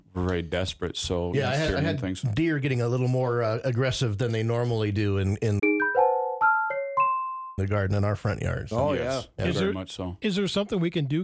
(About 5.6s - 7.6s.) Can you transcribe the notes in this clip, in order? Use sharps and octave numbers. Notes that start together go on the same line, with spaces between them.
D#4 G#4 D7
B5 G6
B4 C5 F#5 G#5 A5
A5 E6 F6
C#5 C7
C6 E7